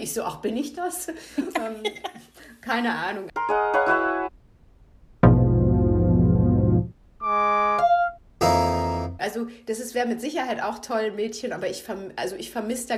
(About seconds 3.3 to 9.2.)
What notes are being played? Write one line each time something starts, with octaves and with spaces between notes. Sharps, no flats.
A#4 C6
G#4 D#5 F#5
B4 C#5 F5 F#5
E4 F#4 B4 E5
A#1 E2 G#2 B2 F3
G#3 D6
F5
F2 E3 A#3 D#4 E4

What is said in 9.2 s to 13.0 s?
Also das wäre mit Sicherheit auch toll, Mädchen, aber ich, verm also ich vermisse da